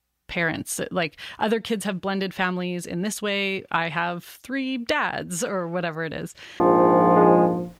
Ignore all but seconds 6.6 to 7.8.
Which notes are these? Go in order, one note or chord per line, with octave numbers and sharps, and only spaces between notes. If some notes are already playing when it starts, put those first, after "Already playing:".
Already playing: A#1 G#2 F3
G#3